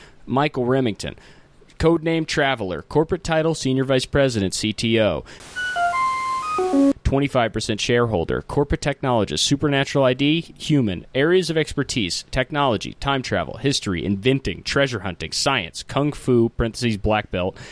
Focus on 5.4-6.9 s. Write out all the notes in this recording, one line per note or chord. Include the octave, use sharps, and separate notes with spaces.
F#6
F5
C6
D#6
F#4
C#4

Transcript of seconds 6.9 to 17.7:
25% shareholder, corporate technologist, supernatural ID, human, areas of expertise, technology, time travel, history, inventing, treasure hunting, science, kung fu, parentheses black belt,